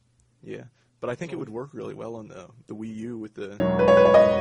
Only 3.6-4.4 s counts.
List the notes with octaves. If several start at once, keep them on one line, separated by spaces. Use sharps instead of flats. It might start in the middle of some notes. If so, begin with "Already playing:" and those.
Already playing: E1 D#2 D#3 F#3 C#5
B4
C#5
B4
C#5
D#5